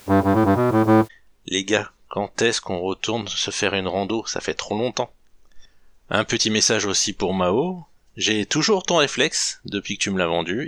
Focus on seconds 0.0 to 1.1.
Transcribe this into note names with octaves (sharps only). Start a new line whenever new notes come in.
G2
G2
A2
G2
B2
A2
A2